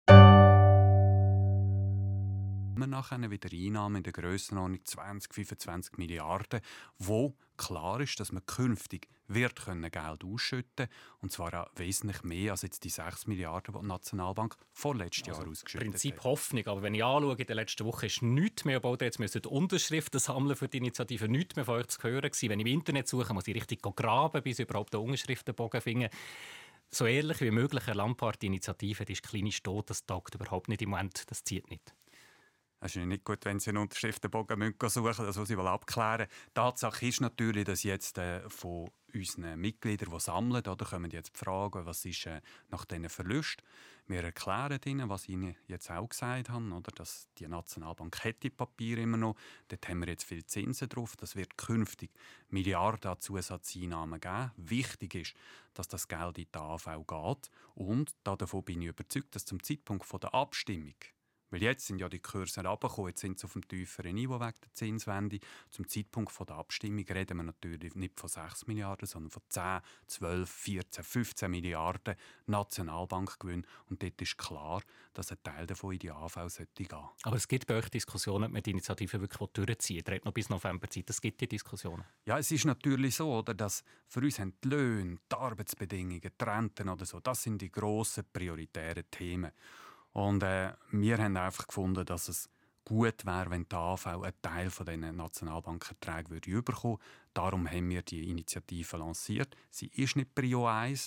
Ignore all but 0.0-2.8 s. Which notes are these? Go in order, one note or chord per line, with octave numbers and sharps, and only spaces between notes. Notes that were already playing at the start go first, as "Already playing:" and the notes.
G2 D5 F#5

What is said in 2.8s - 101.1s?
wir nachher wieder Einnahmen in der Grössenordnung 20, 25 Milliarden, wo klar ist, dass man künftig wird können Geld ausschütten und zwar auch wesentlich mehr als jetzt die 6 Milliarden, die die Nationalbank vorletztes Jahr also ausgeschüttet Prinzip hat. Hoffnung, aber wenn ich anschaue, in der letzten Woche ist nichts mehr gebaut. Jetzt müssen Unterschriften sammeln für die Initiative, nichts mehr von euch zu hören gewesen. Wenn ich im Internet suche, muss ich richtig graben, bis ich überhaupt einen Unterschriftenbogen finde. So ehrlich wie möglich, eine Lampard-Initiative, die ist klinisch tot, das taugt überhaupt nicht im Moment, das zieht nicht. Es ist nicht gut, wenn Sie einen Unterschriftenbogen suchen müssen, das muss ich mal abklären. Tatsache ist natürlich, dass jetzt äh, von unseren Mitgliedern, die sammeln, oder, kommen jetzt die Fragen, was ist äh, nach diesen Verlusten. Wir erklären ihnen, was ich ihnen jetzt auch gesagt habe, oder, dass die Nationalbank hätte Papier immer noch. Dort haben wir jetzt viel Zinsen drauf. Das wird künftig Milliarden an Zusatzeinnahmen geben. Wichtig ist, dass das Geld in die AV geht. Und davon bin ich überzeugt, dass zum Zeitpunkt der Abstimmung weil jetzt sind ja die Kurse herabgekommen, jetzt sind sie auf dem tieferen Niveau wegen der Zinswende. Zum Zeitpunkt der Abstimmung reden wir natürlich nicht von 6 Milliarden, sondern von 10, 12, 14, 15 Milliarden Nationalbankgewinn. Und dort ist klar, dass ein Teil davon in die AV sollte gehen. Aber es gibt bei euch Diskussionen, ob man die Initiative wirklich durchziehen will. Noch bis November Zeit. Es gibt die Diskussionen. Ja, es ist natürlich so, oder, dass für uns haben die Löhne, die Arbeitsbedingungen, die Renten oder so, das sind die grossen prioritären Themen. Und äh, wir haben einfach gefunden, dass es gut wäre, wenn die AV einen Teil von diesen Nationalbankerträgen würde überkommen Darum haben wir die Initiative lanciert. Sie ist nicht Prio 1,